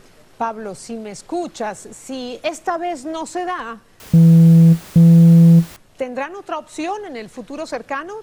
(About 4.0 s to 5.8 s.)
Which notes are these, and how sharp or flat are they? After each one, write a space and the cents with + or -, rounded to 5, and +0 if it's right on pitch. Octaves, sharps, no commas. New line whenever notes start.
E3 +5
E3 +25